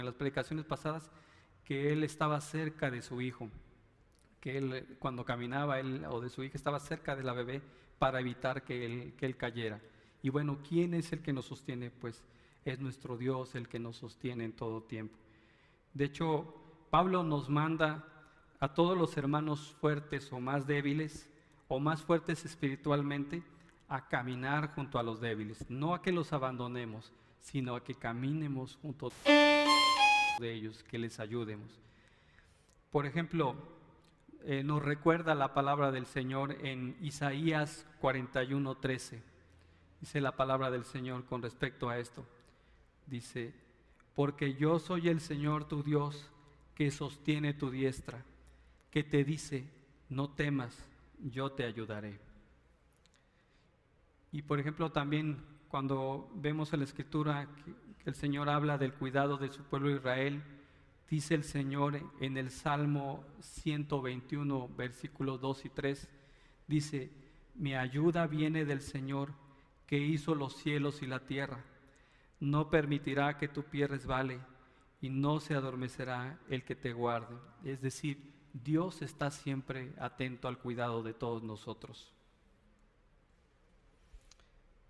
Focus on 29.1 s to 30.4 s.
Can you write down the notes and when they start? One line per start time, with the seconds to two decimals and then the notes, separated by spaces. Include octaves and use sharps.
29.26 D4
29.67 C6
29.98 G#5